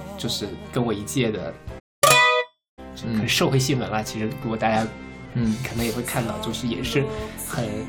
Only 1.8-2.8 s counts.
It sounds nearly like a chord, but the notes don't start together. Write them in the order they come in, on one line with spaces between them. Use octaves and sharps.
D5 D#5 B4